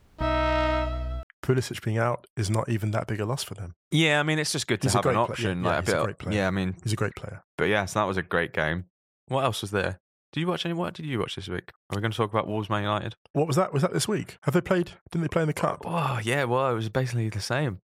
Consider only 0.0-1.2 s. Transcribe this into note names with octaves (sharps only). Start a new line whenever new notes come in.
B1 D#4 E5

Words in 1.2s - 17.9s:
Pulisic being out is not even that big a loss for them. yeah, I mean, it's just good to He's have an option. Yeah, like he's a bit- great player. Yeah, I mean, He's a great player. but yeah, so that was a great game. What else was there? Did you watch any? What did you watch this week? Are we going to talk about Wolves Man United? What was that? Was that this week? Have they played? Didn't they play in the cup? Oh, yeah, well, it was basically the same.